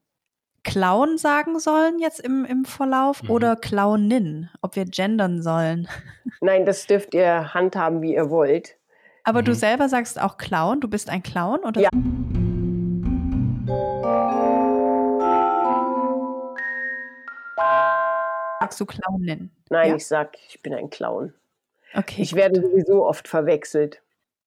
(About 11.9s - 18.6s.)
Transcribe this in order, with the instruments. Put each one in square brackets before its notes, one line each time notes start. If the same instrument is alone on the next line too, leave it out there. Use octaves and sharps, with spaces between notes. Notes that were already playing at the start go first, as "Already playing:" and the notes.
[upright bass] D#1 B3
D2
A2 F3
D#2 C4
G2 B2
[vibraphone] G4 C5 D5 G#5
A#3 A#4 D5 F5 G5 D6
C4 G#4 C5 D5 F5 A5
E4 F4 F5 G5 A5 E6
B3 C4 C5 B5
[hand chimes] G#6 A#6
F6
E5 G#5 C6 F6 G6